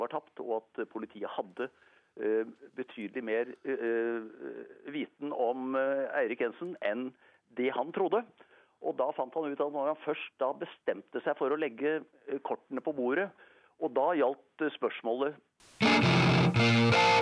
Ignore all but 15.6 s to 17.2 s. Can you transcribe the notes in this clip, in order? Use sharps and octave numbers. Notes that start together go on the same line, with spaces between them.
A3 A#3 D4 G#4
C3 E3 F3
A#2 A#3
A#4 C5 E5 F5 A5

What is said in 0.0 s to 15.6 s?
var tapt, og at politiet hadde eh, betydelig mer eh, viten om Eirik Jensen enn det han trodde. Og da fant han ut at når han først bestemte seg for å legge kortene på bordet, og da gjaldt spørsmålet